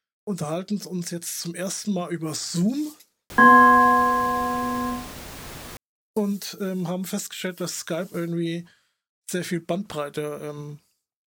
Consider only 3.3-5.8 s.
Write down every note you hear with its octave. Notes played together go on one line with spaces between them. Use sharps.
B3 C6 G#6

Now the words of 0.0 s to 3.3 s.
unterhalten uns jetzt zum ersten Mal über Zoom